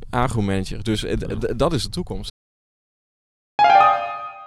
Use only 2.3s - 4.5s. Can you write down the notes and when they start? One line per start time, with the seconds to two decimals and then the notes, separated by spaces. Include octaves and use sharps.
3.59 G#5
3.64 F5
3.70 G5
3.75 D5
3.81 D#6